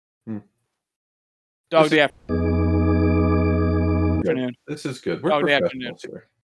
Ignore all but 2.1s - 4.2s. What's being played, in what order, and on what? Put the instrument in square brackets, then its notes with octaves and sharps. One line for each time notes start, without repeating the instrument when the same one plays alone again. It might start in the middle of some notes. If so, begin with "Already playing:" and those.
[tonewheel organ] F2 B3 D#4 G#4 D6